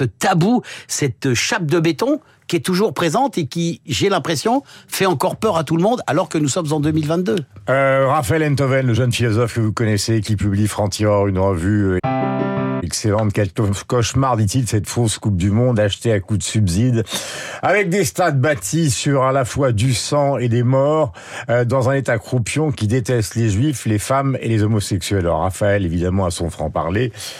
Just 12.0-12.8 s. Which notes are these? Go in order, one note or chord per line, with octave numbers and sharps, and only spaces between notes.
C3 E5 G5
G3
G3
C3